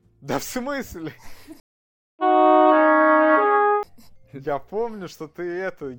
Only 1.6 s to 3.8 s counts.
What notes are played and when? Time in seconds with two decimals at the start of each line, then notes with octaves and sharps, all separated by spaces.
2.21 D#4 F#4
2.72 C#4
3.37 G#4